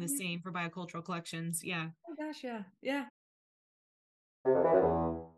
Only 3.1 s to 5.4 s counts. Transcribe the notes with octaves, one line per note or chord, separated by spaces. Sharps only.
C3
F2
E3
F#2
E2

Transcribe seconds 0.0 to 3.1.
the oh, same for biocultural collections. Yeah. Oh gosh, yeah, yeah.